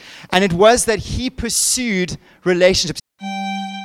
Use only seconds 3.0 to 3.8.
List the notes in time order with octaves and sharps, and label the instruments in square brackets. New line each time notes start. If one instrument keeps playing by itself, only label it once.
[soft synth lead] G3 [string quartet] G5